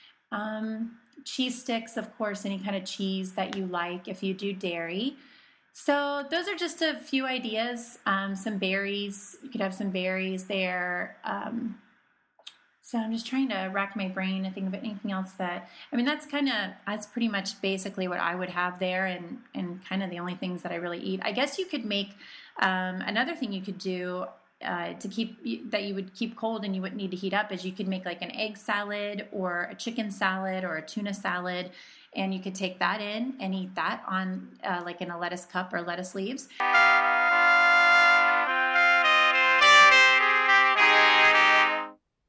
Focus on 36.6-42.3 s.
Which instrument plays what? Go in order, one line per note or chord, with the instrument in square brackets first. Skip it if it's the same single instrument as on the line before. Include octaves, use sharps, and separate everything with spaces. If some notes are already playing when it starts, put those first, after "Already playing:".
Already playing: [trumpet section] B3 D#4 G4
F5
F5
B3 D4 F4
C4 F4 G5
F5
D#5
C5
C4 G4 D5
C5
G#4
G4
G#3 C4 D#4 G4 G#4
G4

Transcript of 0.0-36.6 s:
Um, cheese sticks, of course, any kind of cheese that you like if you do dairy. So those are just a few ideas. Um, some berries, you could have some berries there. Um, so I'm just trying to rack my brain to think of anything else that I mean that's kind of that's pretty much basically what I would have there and and kind of the only things that I really eat. I guess you could make um, another thing you could do uh, to keep that you would keep cold and you wouldn't need to heat up is you could make like an egg salad or a chicken salad or a tuna salad and you could take that in and eat that on uh, like in a lettuce cup or lettuce leaves.